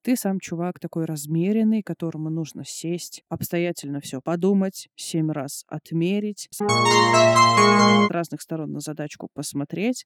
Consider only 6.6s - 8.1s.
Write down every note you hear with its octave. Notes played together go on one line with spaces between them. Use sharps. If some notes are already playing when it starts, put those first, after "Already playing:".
Already playing: G#3
A#2 C#6
A#5
A#2 C6
A#2 E5
A#2 C6
G#3 C#6
A#2 C6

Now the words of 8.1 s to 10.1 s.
разных сторон на задачку посмотреть.